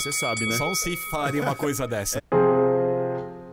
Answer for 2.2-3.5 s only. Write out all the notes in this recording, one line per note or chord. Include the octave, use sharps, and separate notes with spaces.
C3 F3 C4 F4 G#4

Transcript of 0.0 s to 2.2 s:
você sabe, né? Só um Sith faria uma coisa dessa.